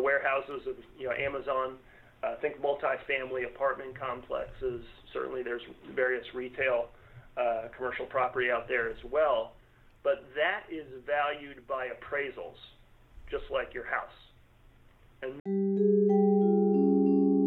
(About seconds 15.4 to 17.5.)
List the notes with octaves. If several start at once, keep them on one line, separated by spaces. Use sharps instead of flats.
G3 G4
G3 G#4
G3 G5
F4
C#4
C#4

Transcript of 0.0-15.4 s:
warehouses of you know Amazon. Uh, think multifamily apartment complexes. Certainly, there's various retail, uh, commercial property out there as well. But that is valued by appraisals, just like your house. And